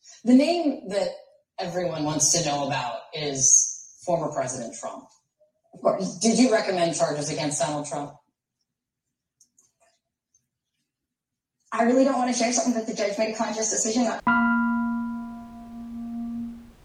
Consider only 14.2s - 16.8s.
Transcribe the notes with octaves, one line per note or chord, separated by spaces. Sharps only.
A#3 B5 F6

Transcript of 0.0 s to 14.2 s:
The name that everyone wants to know about is former President Trump. Of course. Did you recommend charges against Donald Trump? I really don't want to share something that the judge made a conscious decision not